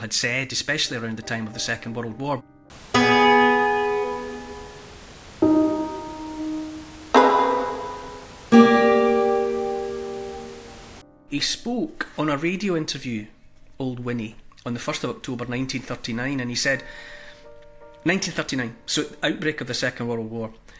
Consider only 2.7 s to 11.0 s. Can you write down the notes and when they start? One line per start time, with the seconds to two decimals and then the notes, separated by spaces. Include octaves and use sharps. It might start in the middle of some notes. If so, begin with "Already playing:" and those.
2.94 B3 G#4
5.42 D#4
7.14 C4 G#4 B4
8.52 A#3 G4 D5